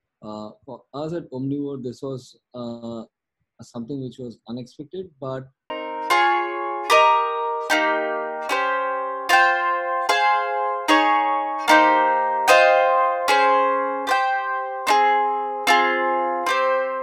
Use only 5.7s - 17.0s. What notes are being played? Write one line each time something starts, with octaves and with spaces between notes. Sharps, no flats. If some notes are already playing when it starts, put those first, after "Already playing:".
Already playing: C4 D#4 A#4
F4 G#4 C#5
G4 A#4 D#5
A#3 D#4 G4
C#4 G4 C5
F4 C5 G5
G#4 C5 F5
D#4 G#4 C#5
A#3 D#4 G4 C5
F4 C5 D#5 G5
C#4 G#4 C5
G4 C5 G5
C4 D#4 G#4
C4 F4 G#4
C4 G4 C5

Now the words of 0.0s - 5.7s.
uh, for us at Omnivore, this was uh, something which was unexpected, but